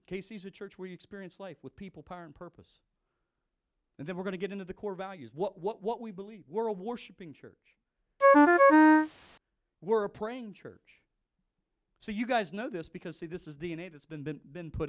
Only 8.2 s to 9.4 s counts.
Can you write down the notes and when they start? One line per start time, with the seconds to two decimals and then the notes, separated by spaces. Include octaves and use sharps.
8.23 C#5
8.35 D4
8.47 F4
8.59 C#5
8.71 D#4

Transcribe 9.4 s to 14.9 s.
We're a praying church. So you guys know this because, see, this is DNA that's been, been, been put